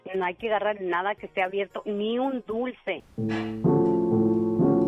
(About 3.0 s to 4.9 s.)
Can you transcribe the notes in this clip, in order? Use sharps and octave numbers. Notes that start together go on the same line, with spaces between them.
A2
F3 A3 C#4 F#4
A2
F3 A3 C#4 F#4